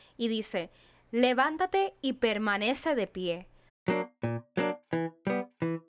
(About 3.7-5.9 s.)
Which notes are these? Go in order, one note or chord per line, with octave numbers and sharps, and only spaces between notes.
F#3 A#3 D4
A#2
F#3 A#3 D4
E3
G3 B3
E3